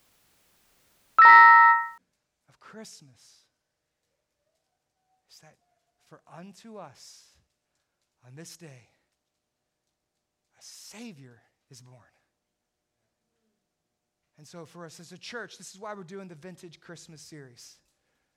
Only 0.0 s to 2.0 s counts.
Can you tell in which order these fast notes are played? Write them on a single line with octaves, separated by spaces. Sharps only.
E6 A#6 A#5 B6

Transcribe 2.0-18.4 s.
of Christmas is that for unto us on this day, a Savior is born. And so, for us as a church, this is why we're doing the Vintage Christmas series.